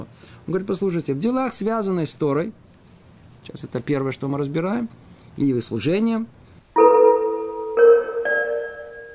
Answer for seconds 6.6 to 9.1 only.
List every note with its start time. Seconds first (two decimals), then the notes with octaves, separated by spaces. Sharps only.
6.76 E4 A4 B4
7.77 A#4 C#5
8.25 D5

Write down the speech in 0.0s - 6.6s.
Он говорит, послушайте, в делах, связанных с Торой, сейчас это первое, что мы разбираем, и служением,